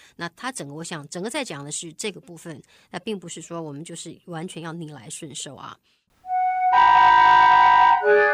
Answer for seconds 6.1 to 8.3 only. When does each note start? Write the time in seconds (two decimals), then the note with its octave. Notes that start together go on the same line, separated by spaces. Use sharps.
6.25 F#5
6.72 G5 A#5 B5
8.01 G#4 D5 F#6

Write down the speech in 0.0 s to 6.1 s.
那他整个，我想整个在讲的是这个部分，那并不是说我们就是完全要逆来顺受啊。